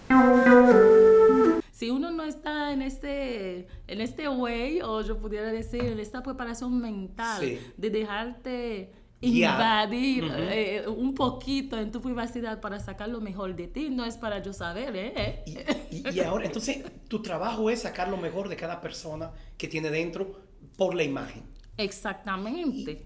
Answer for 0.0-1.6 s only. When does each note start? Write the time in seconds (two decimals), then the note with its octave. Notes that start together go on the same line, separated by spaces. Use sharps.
0.10 C4 C5
0.19 B3
0.33 C5
0.46 B3
0.51 B4
0.65 B4
0.71 G3 A4
1.29 C4
1.40 B3
1.45 E4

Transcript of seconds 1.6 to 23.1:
Si uno no está en este, en este way, o yo pudiera decir, en esta preparación mental de dejarte invadir eh, un poquito en tu privacidad para sacar lo mejor de ti, no es para yo saber, ¿eh? Y, ahora, entonces, tu trabajo es sacar lo mejor de cada persona que tiene dentro por la imagen. Exactamente.